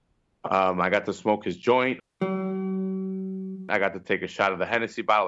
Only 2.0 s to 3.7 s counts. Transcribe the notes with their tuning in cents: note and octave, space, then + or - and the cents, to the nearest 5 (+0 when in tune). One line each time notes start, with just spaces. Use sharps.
F#3 +45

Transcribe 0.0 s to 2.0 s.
Um, I got to smoke his joint.